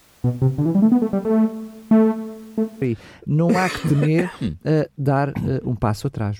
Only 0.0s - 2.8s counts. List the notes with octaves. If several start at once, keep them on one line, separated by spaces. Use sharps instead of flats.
B2
C3
D3
E3
G3
A3
B3
A3
G3
A3
A3
A3